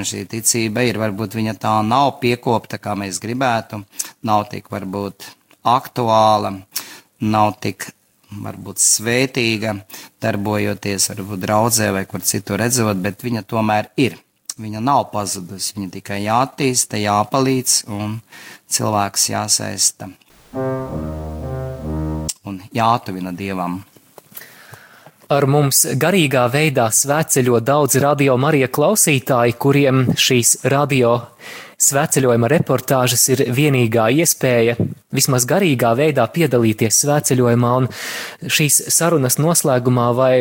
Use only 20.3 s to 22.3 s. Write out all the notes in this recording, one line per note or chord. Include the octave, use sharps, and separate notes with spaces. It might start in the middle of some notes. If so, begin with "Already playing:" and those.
C3
D#2
C3
D#2